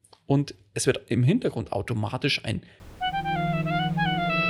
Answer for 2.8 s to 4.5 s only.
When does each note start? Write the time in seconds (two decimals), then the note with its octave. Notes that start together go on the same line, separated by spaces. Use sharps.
3.00 D#3 F3 F#5
3.12 G5
3.24 G5
3.36 F5
3.53 E5
3.65 E5
3.70 F5
3.79 F#5
3.97 G#5
4.05 D3 E3 F#5
4.18 F5
4.29 E5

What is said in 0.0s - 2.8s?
und es wird im Hintergrund automatisch ein